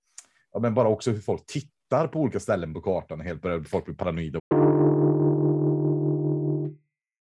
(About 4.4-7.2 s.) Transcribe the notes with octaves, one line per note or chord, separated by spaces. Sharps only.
D3 D#4 F4 G4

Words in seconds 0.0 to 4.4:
ja, men bara också hur folk tittar på olika ställen på kartan. Helt börjar folk bli paranoida.